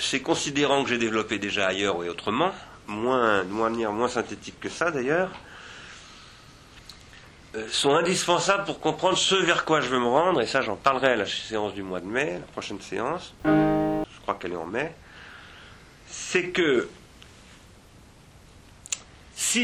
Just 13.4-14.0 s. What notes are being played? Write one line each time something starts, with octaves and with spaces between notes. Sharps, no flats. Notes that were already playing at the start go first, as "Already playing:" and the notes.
D#3 G#3 D#4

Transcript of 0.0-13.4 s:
ces considérants que j'ai développés déjà ailleurs et autrement, moins, manière moins synthétique que ça d'ailleurs, sont indispensables pour comprendre ce vers quoi je veux me rendre, et ça j'en parlerai à la séance du mois de mai, la prochaine séance,